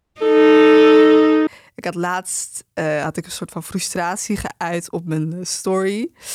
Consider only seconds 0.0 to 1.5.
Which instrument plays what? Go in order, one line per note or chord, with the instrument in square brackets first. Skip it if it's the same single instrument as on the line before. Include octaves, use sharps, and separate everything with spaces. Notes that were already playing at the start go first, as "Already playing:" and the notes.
[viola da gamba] D#4 [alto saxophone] A4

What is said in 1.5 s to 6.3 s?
Ik had laatst uh, had ik een soort van frustratie geuit op mijn story.